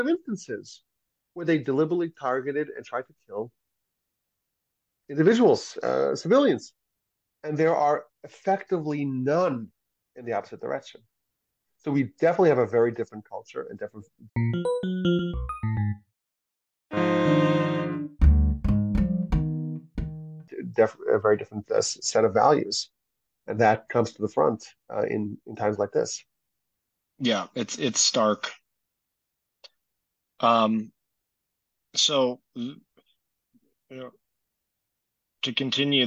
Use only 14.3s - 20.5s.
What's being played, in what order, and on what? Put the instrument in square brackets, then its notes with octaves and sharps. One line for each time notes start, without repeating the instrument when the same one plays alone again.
[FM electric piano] A#2
F3
B4
F#3
F3
F3
B1
D#6
A2
G#2
[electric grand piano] G#2 F3 [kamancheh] D#4 C5
[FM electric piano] D#3 D4
[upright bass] D2 G3
G#2 G#3
F3 G3
D#3 B3
D#3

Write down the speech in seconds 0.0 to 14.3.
of instances where they deliberately targeted and tried to kill individuals, uh, civilians, and there are effectively none in the opposite direction. So we definitely have a very different culture and different,